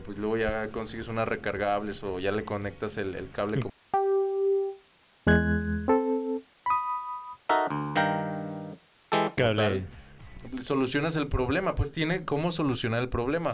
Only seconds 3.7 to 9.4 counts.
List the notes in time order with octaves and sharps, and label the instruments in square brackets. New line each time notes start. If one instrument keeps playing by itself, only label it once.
[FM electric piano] G4
[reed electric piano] E2 G#3 F#6 G#6
C4 A4
B5 D#6
[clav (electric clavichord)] D#4 F#4 A4 A#4 E5
D2
G2 D#3 F5 G5 A#5
E3 G#3 G4 A4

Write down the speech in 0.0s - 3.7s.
pues luego ya consigues unas recargables o ya le conectas el, el cable El como